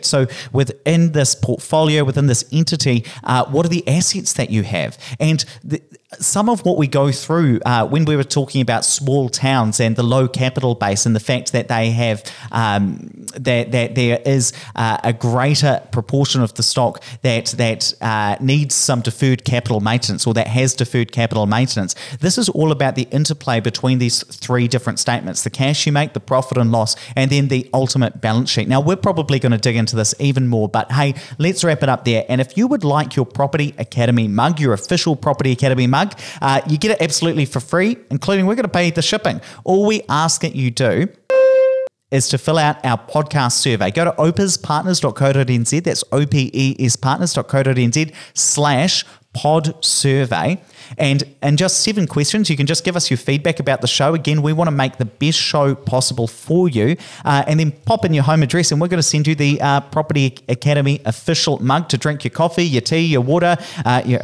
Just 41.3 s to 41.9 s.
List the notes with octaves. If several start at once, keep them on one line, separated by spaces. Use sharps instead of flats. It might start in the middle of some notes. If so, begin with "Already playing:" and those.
Already playing: C5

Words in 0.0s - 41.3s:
So within this portfolio, within this entity, uh, what are the assets that you have? And the, some of what we go through uh, when we were talking about small towns and the low capital base and the fact that they have um, that, that there is uh, a greater proportion of the stock that that uh, needs some deferred capital maintenance or that has deferred capital maintenance. This is all about the interplay between these three different statements: the cash you make, the profit and loss, and then the ultimate balance sheet. Now we're probably going to dig into this even more, but hey, let's wrap it up there. And if you would like your Property Academy mug, your official Property Academy mug mug. Uh, you get it absolutely for free, including we're going to pay the shipping. All we ask that you do